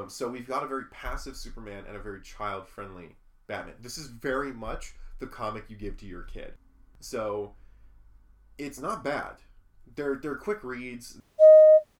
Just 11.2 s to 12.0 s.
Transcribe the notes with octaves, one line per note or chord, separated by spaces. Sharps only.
D#5